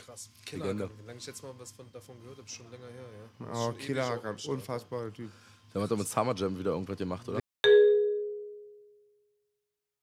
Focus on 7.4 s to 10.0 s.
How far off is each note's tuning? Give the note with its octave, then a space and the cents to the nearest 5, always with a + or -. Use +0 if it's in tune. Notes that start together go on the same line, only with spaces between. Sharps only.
G#4 +0 B4 -25